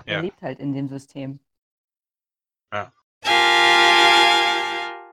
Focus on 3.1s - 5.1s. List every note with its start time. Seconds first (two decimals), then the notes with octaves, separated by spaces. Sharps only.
3.25 F4 G4 A#4 F5 G#5 A5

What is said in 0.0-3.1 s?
Ja. Ihr lebt halt in dem System.